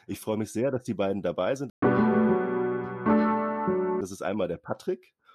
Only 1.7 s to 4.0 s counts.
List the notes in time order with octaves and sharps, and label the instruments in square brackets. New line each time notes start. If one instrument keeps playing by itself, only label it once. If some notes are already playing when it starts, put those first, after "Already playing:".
[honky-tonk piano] B2 G3 D4 G4 B4 [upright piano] B3
[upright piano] A3
A3
F#3
[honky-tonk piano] A3 D4 A4
[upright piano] F#3